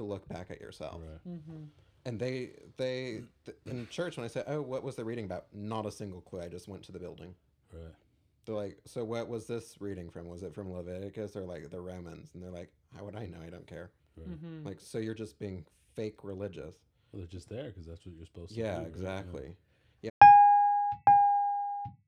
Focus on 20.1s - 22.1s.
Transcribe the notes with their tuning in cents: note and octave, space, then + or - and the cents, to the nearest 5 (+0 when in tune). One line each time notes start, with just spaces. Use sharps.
G#5 -25
G#5 -40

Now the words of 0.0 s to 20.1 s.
look back at yourself. Right. Mm-hmm. And they they th- in church when I say, "Oh, what was the reading about?" Not a single clue. I just went to the building. Right. They're like, "So what was this reading from? Was it from Leviticus or like the Romans?" And they're like, "How would I know? I don't care." Right. Mm-hmm. Like, so you're just being fake religious. Well, they're just there because that's what you're supposed to Yeah, do. right? exactly. You